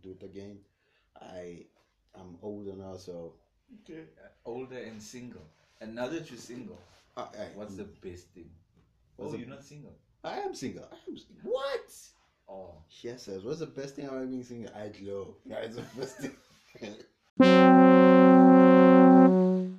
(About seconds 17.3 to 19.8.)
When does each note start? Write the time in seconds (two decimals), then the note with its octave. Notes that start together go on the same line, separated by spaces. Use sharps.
17.40 F#3 C4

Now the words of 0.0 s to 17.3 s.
to do it again. I I'm older now, so Okay. Older and single. And now that you're single, I, I, what's the best thing? Oh, the- you're not single. I am single. I am single. What? Oh, oh. Yes, says, what's the best thing about being single? I glow. That's the best thing.